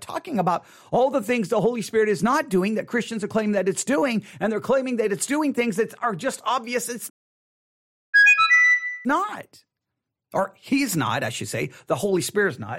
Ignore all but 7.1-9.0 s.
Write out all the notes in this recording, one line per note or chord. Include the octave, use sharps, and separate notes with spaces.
G#6
D#7
E6
B6